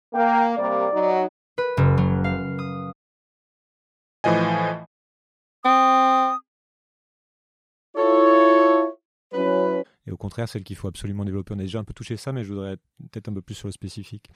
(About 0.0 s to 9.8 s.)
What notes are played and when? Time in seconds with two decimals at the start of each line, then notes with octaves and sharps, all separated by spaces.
0.13 A#3 G5
0.57 C3 G3 A#3 D5
0.92 F#3 D#4
1.58 B4
1.77 F#1
1.98 F#3
2.24 F5
2.59 D#6
4.24 A2 E3 F3 D#5 G#5
5.65 C4 D#6
7.96 E4 F4 A4 C#5
9.33 F#3 C#4 E4 B4